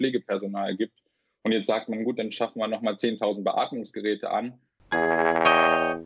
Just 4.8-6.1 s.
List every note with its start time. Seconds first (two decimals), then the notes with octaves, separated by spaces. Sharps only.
4.92 E2 G#4
5.45 C#5 D#5 G5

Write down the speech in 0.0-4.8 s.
Pflegepersonal gibt. Und jetzt sagt man, gut, dann schaffen wir nochmal 10.000 Beatmungsgeräte an,